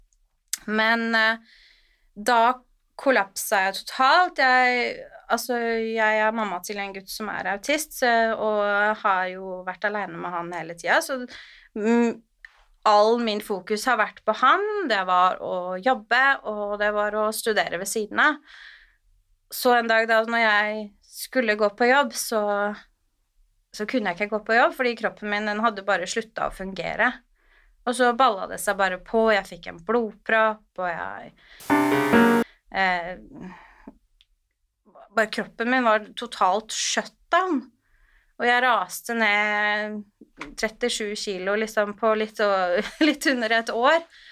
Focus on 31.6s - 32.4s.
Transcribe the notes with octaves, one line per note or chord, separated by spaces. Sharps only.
C3 D4
C#3
F#3 A#3